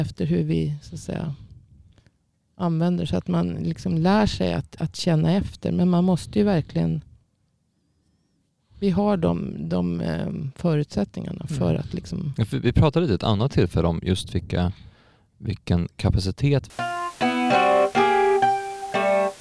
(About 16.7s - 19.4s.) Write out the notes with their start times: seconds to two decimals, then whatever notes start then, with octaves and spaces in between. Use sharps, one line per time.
16.79 F4
17.21 B3 E4
17.50 G3 C4 D#4 F#4
17.95 A#3 G4 G#4
18.42 G5
18.94 G3 A3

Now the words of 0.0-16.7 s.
efter hur vi så att säga, använder. Så att man liksom lär sig att, att känna efter. Men man måste ju verkligen... Vi har de, de eh, förutsättningarna för Mm. att liksom... Vi pratade lite ett annat tillfälle om just vilka, vilken kapacitet